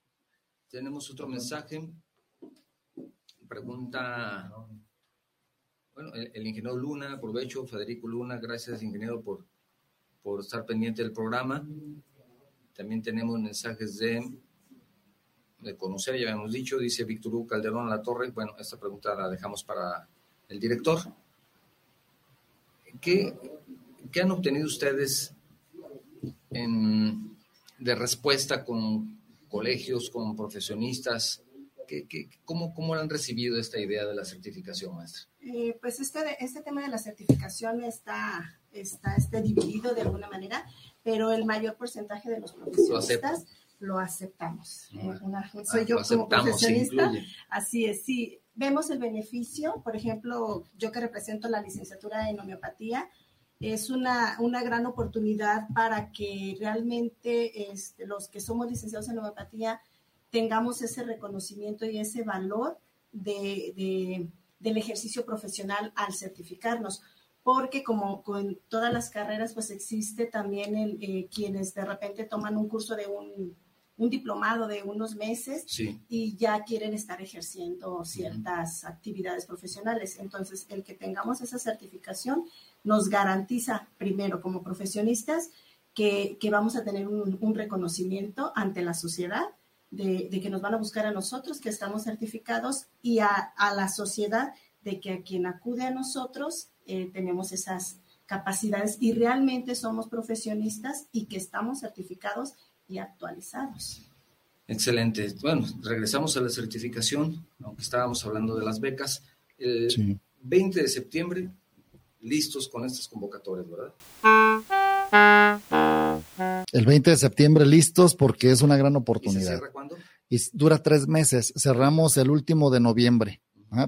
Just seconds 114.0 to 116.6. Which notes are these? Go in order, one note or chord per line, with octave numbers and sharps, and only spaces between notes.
A3
G4
G#3
D#2
F#3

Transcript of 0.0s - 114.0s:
Tenemos otro mensaje. Pregunta Bueno, el, ingeniero Luna, aprovecho, Federico Luna, gracias ingeniero por, por estar pendiente del programa. También tenemos mensajes de, de conocer, ya habíamos dicho, dice Víctor Hugo Calderón la Torre. Bueno, esta pregunta la dejamos para el director. ¿Qué, qué han obtenido ustedes de respuesta con colegios, con profesionistas? ¿Qué, qué, cómo, ¿Cómo han recibido esta idea de la certificación, maestra? Eh, pues este, este tema de la certificación está, está, está dividido de alguna manera, pero el mayor porcentaje de los profesionistas lo, aceptamos. Eh, soy yo como profesionista, así es, sí. Vemos el beneficio, por ejemplo, yo que represento la licenciatura en homeopatía, es una, una gran oportunidad para que realmente este, los que somos licenciados en homeopatía tengamos ese reconocimiento y ese valor de del ejercicio profesional al certificarnos, porque como con todas las carreras, pues existe también el, eh, quienes de repente toman un curso de un, diplomado de unos meses y ya quieren estar ejerciendo ciertas actividades profesionales. Entonces, el que tengamos esa certificación nos garantiza, primero, como profesionistas, que, vamos a tener un reconocimiento ante la sociedad de, que nos van a buscar a nosotros, que estamos certificados, y a, la sociedad de que a quien acude a nosotros eh, tenemos esas capacidades y realmente somos profesionistas y que estamos certificados y actualizados. Excelente. Bueno, regresamos a la certificación, aunque estábamos hablando de las becas. El 20 de septiembre listos con estas convocatorias, ¿verdad?